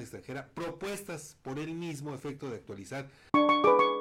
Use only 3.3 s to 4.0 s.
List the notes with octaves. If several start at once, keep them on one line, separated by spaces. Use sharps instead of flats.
D4 C#6
C#6
G#4 B4 D6
C#6